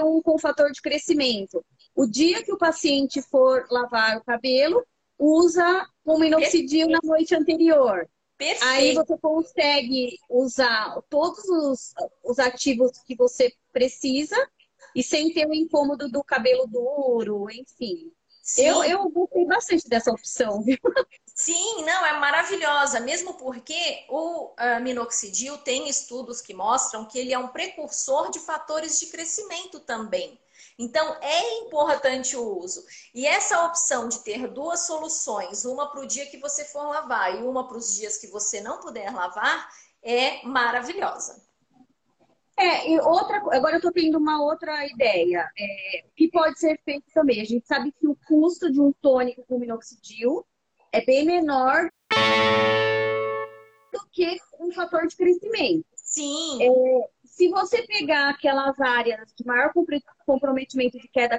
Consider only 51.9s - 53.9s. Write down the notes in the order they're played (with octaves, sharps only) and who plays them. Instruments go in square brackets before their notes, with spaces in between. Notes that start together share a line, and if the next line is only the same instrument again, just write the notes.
[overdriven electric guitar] A4 C#5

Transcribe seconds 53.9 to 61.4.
do que um fator de crescimento. Sim. É, se você pegar aquelas áreas de maior comprometimento de queda